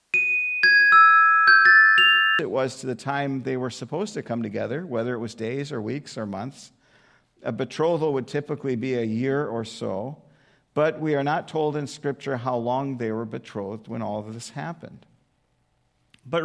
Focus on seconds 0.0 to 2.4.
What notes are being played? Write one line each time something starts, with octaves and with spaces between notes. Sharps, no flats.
D#7
G#6
E6
G6
A6
F7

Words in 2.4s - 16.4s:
it was to the time they were supposed to come together, whether it was days or weeks or months. A betrothal would typically be a year or so, but we are not told in Scripture how long they were betrothed when all of this happened. But